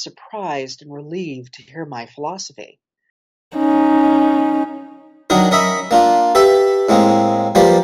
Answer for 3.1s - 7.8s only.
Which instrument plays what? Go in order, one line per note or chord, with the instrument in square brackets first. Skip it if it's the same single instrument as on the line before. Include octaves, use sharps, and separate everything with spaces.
[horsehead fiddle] C#4 D#4
[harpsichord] D#3 F#3 D4 D#4 A#4
C#4 A#4 D#5 E5 B5
A#3 D4 F4
G4 A4 B4 E5
A2 G#3 A#3 C4
F3 G3 A#3 B4 C5 D5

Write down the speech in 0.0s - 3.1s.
surprised and relieved to hear my philosophy.